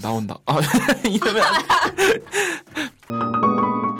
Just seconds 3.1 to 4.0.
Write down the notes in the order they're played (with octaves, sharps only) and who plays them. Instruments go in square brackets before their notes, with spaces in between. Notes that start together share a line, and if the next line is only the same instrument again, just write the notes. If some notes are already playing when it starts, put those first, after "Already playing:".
Already playing: [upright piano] A#2 D#6
D#6
D#6
G#3 B3 C#6
C#6
B5
C#6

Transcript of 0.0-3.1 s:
나온다. 아 이러면 안